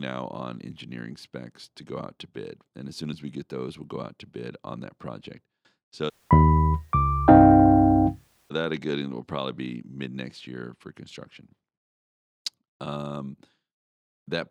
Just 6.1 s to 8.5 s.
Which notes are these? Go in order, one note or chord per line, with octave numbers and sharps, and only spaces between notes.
D#2 B5
C#2 D6
C2 G2 C4 D#4 F5 G5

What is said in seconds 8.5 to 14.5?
that a again will probably be mid next year for construction. Um, that